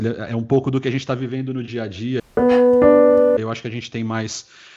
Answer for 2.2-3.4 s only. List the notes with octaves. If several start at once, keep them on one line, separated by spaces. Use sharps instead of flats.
B3
D4